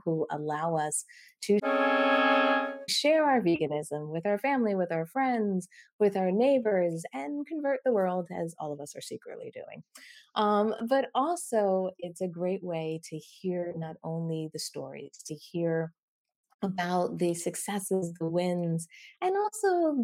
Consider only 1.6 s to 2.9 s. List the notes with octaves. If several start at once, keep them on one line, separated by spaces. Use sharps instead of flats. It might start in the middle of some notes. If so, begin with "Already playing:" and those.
G#3 C4 C#4 G#4 A4 C#5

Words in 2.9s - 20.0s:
share our veganism with our family, with our friends, with our neighbors, and convert the world as all of us are secretly doing. Um, but also, it's a great way to hear not only the stories, to hear about the successes, the wins, and also